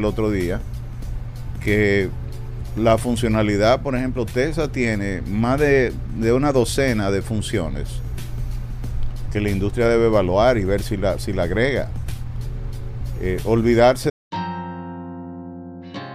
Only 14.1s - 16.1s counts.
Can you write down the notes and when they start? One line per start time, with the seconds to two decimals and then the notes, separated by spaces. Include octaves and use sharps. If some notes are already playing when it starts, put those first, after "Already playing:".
14.32 F#2 F3 C4 A#5
15.94 C3 F3 G#3 C#4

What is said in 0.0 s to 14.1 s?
otro día que la funcionalidad, por ejemplo, TESA tiene más de, de una docena de funciones que la industria debe evaluar y ver si la, si la agrega. Eh, olvidarse